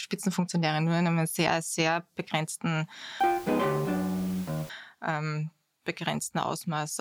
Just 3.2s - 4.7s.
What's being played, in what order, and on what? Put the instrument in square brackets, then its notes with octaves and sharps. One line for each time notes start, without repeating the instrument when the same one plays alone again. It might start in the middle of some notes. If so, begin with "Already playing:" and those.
[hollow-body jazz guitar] F4 G5
F2 G#3 B3 D#4
D2 C#3 G4 C#5 C6
F#2 D4
D#2